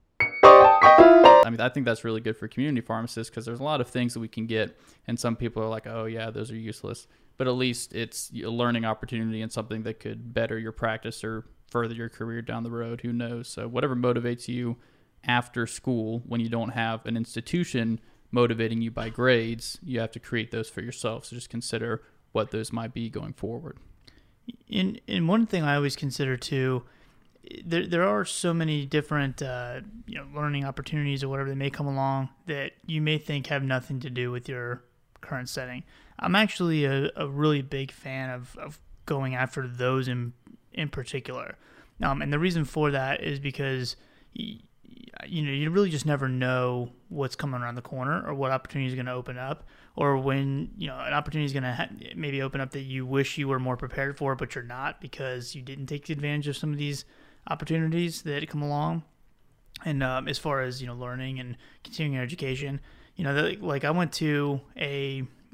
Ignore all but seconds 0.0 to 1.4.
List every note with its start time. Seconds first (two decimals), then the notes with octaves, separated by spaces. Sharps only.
0.20 C#7
0.43 G4 C5 D5 D#5 C#6 D#6
0.60 G5 A5
0.82 D#5 G5 C#6 B6
0.98 E4 F4
1.24 C5 D5 A#5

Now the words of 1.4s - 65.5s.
I mean, I think that's really good for community pharmacists because there's a lot of things that we can get, and some people are like, oh, yeah, those are useless. But at least it's a learning opportunity and something that could better your practice or further your career down the road. Who knows? So, whatever motivates you after school when you don't have an institution motivating you by grades, you have to create those for yourself. So, just consider what those might be going forward. In and one thing I always consider too, there there are so many different uh, you know learning opportunities or whatever that may come along that you may think have nothing to do with your current setting. I'm actually a, a really big fan of, of going after those in in particular, um, and the reason for that is because. You know, you really just never know what's coming around the corner or what opportunity is going to open up, or when you know an opportunity is going to ha- maybe open up that you wish you were more prepared for, but you're not because you didn't take advantage of some of these opportunities that come along. And um, as far as you know, learning and continuing education, you know, like I went to a